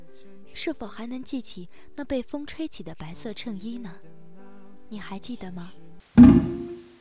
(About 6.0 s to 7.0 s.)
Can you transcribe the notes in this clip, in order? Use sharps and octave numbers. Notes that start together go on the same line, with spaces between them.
B3
C#4
F4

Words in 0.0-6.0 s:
是否还能记起那被风吹起的白色衬衣呢？你还记得吗？